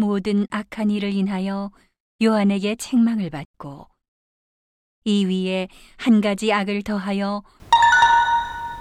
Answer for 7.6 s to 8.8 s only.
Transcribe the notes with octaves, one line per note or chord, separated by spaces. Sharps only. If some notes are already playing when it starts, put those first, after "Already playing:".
A#5
A6
F#6
A#5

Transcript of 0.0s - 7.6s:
모든 악한 일을 인하여 요한에게 책망을 받고 이 위에 한 가지 악을 더하여